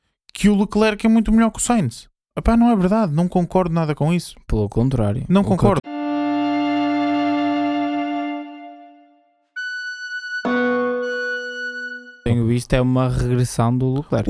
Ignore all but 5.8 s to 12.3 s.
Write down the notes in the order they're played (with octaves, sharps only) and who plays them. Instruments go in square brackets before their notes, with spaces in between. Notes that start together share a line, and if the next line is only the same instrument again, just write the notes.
[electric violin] D4 F5
[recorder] F#6
[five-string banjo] B3 [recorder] C#6
[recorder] F#6